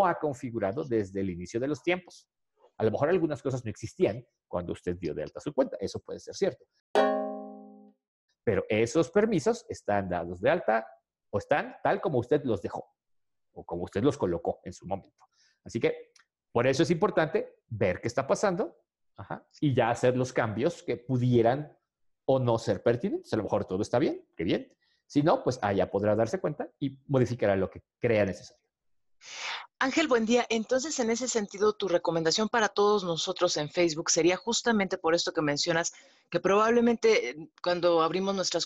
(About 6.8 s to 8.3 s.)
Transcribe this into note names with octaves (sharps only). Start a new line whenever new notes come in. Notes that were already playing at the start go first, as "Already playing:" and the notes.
G#3 C4 C#5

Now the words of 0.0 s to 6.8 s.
ha configurado desde el inicio de los tiempos. A lo mejor algunas cosas no existían cuando usted dio de alta su cuenta, eso puede ser cierto,